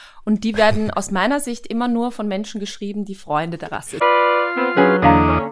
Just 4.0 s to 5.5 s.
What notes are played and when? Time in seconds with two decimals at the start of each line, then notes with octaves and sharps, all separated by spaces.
4.01 F4 B4 D5 C6
4.57 B3 C4
4.76 F#3 C#4 G#4 B4
5.02 E2 D3 A#3 D4 D#5 A#5
5.28 C#4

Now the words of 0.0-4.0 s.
und die werden aus meiner Sicht immer nur von Menschen geschrieben, die Freunde der Rasse